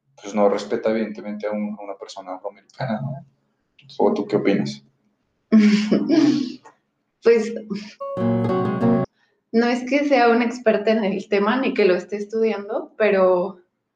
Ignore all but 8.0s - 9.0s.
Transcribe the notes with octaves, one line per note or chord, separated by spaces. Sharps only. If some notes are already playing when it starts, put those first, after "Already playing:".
Already playing: C#5
A#2 F#3
G#4
C3 F#3 F#4
G#3
C3 F#3 A#3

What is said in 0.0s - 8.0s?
pues no respeta evidentemente a, una persona afroamericana. ¿O tú qué opinas? pues